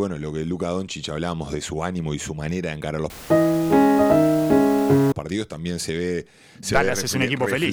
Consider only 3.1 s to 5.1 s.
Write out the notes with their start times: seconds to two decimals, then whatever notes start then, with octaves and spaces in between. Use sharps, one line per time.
3.30 E3 D#5
3.70 G#3 C#4
3.99 D#5
4.10 D#3 E5
4.50 G#3 C#4
4.90 C#3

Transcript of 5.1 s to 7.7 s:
partidos también se ve, se ve es un equipo feliz.